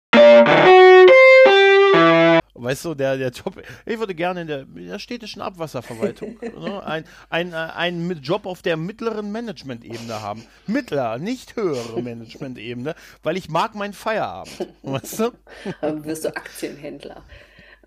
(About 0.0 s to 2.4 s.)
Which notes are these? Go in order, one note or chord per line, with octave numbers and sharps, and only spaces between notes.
A#3 D5
D3 E3
F#4
C5
G4
E3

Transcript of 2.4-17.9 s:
Weißt du, der, der Job, ich würde gerne in der, in der städtischen Abwasserverwaltung ne, ein, ein, ein Job auf der mittleren Management-Ebene haben. Mittler, nicht höhere Management-Ebene, weil ich mag meinen Feierabend. Weißt du? Dann wirst du Aktienhändler.